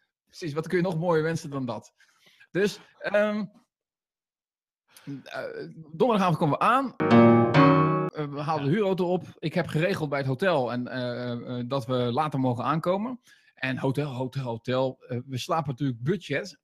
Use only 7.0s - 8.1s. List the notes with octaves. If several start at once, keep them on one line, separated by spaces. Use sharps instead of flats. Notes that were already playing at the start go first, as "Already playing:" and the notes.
Already playing: G#2 D#3 F#3 A#3 D#4
A#2
F#2 D#3 F#3 C#4